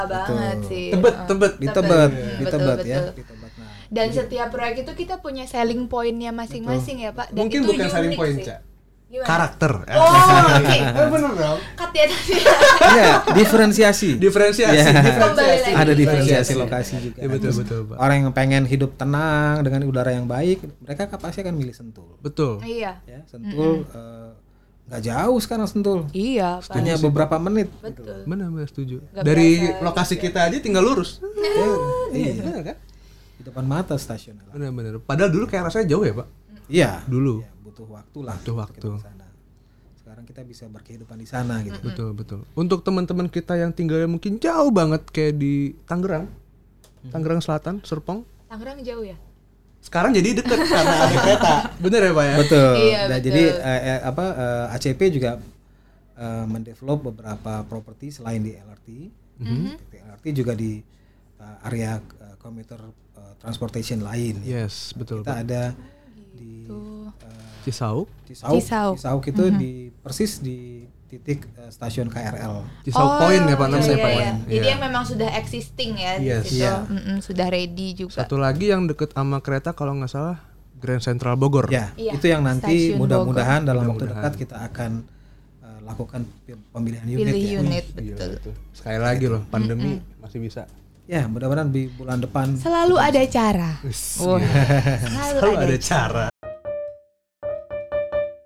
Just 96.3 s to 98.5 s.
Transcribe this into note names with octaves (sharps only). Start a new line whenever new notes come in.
D#5
D5
D5
D#5
D5
D5
D5